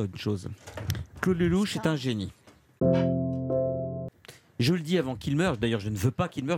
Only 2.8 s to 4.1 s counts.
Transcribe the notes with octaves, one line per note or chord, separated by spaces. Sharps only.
F2 C3 F3 C5 E5
C5 E5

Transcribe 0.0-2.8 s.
une chose. Claude Lelouch est un génie.